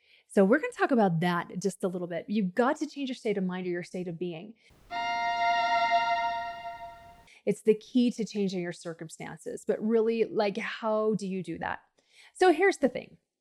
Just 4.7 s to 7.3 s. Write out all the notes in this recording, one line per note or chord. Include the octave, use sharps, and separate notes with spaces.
F5 A#5